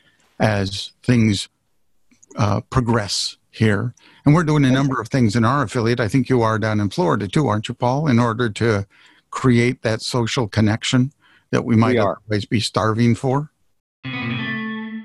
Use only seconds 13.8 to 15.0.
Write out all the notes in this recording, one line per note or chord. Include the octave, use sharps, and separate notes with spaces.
C3
B3
A#2
C3
A3